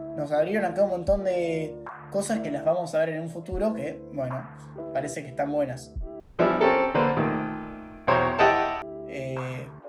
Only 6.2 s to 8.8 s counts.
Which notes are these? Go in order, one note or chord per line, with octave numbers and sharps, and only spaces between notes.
E3 F3 G3 B3 D4 E4
C4 C#4 G4 A4 A#4
D3 A#3 D4 B4 C5
A#2 D#3 A3
B1 E2 C5 C#5 G5 A#5
E4 G4 D#5 F#5 G5 A5